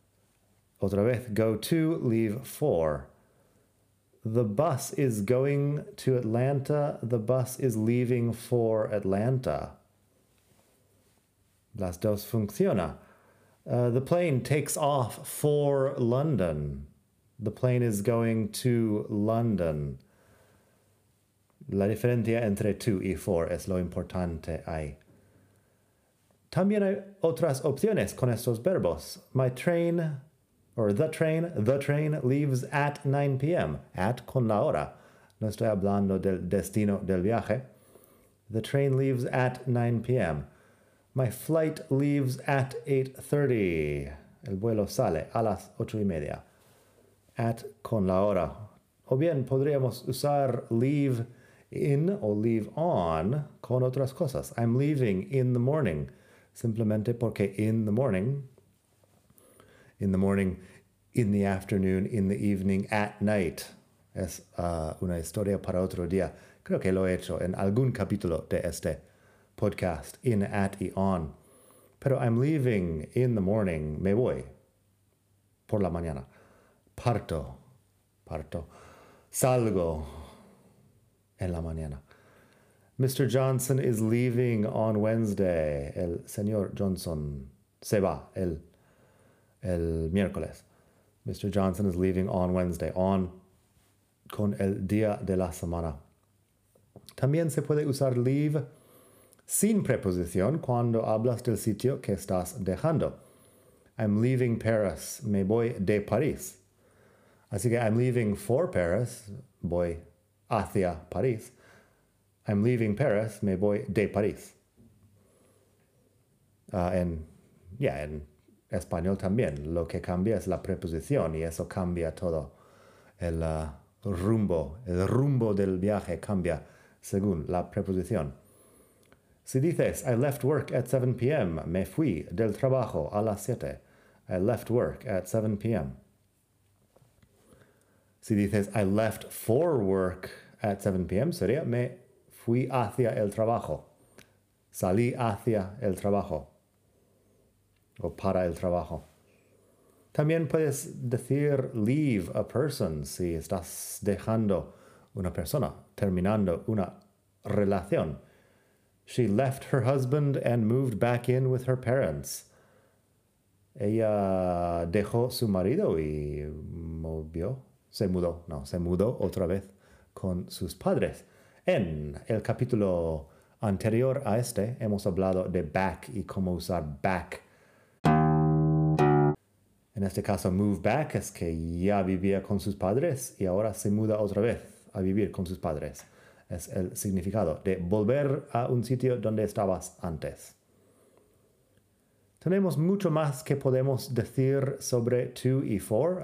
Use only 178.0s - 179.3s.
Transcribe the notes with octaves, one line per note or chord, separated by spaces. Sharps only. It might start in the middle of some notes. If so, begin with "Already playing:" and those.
D#2
D2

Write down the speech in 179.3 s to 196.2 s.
En este caso, move back es que ya vivía con sus padres y ahora se muda otra vez a vivir con sus padres. Es el significado de volver a un sitio donde estabas antes. Tenemos mucho más que podemos decir sobre to y for.